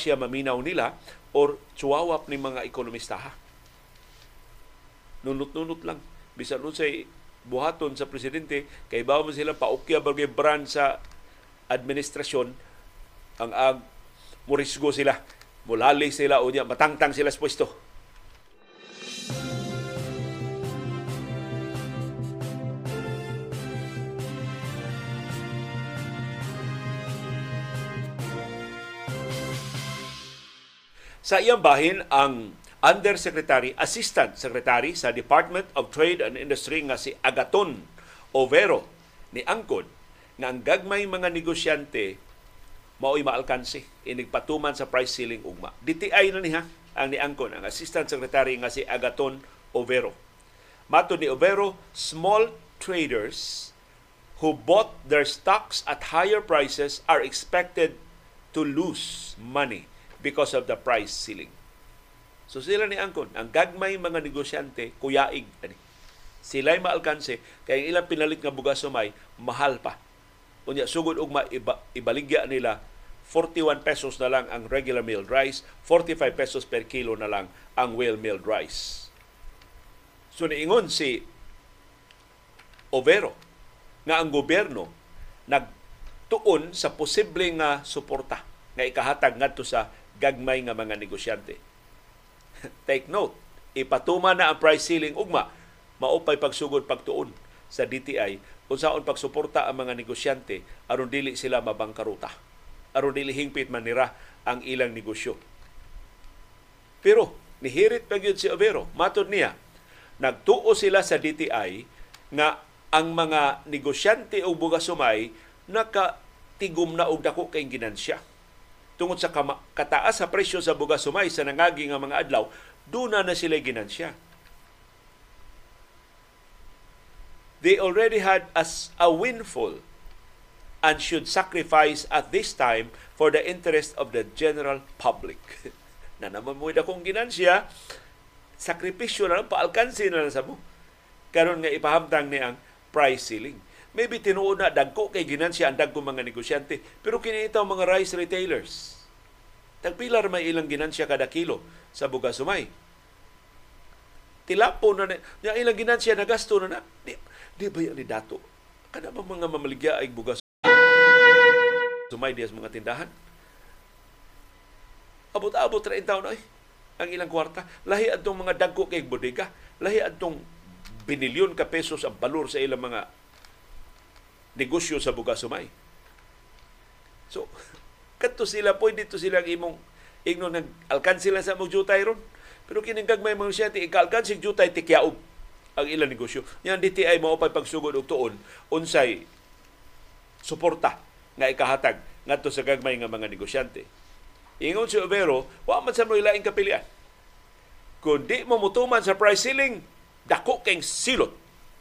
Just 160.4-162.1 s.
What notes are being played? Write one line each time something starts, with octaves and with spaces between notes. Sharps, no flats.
B4